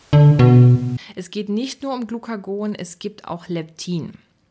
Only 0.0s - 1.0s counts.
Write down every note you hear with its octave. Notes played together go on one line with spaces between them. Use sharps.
D3
B2